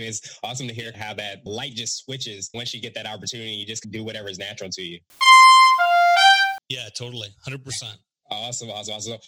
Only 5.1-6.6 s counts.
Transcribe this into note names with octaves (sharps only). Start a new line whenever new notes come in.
C6
F5
G5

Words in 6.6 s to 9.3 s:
Yeah, totally. 100%. Awesome, awesome, awesome.